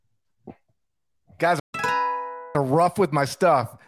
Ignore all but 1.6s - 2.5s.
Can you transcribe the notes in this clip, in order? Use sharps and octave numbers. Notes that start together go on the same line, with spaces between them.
B4 E5 G#5 A#5